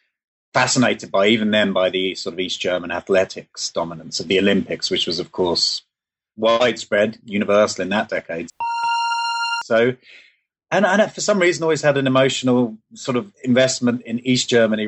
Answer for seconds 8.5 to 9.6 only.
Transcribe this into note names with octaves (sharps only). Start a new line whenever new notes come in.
A#5 F6
A#5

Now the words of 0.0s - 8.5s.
fascinated by, even then, by the sort of East German athletics dominance of the Olympics, which was, of course, widespread, universal in that decade.